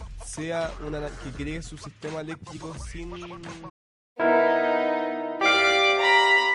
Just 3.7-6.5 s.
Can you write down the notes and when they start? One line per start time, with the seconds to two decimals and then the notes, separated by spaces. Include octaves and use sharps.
4.20 B3 D#4 E4 A#4
5.41 G4 D5 F5 D6
5.98 A#5 B5